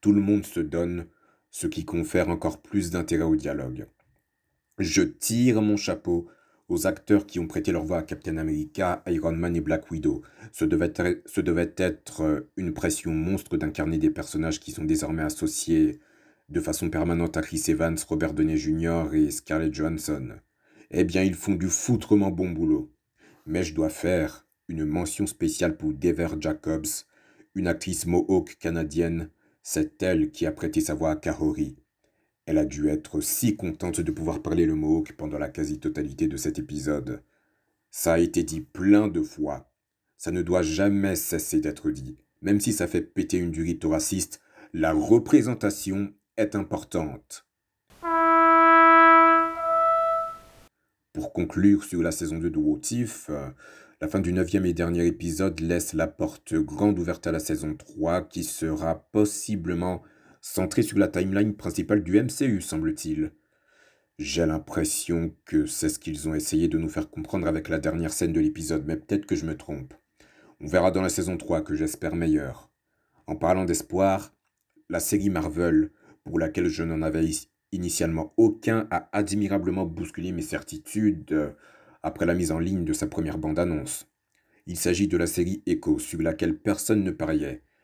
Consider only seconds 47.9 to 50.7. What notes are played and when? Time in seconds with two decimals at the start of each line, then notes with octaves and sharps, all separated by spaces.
48.05 E4
49.58 E5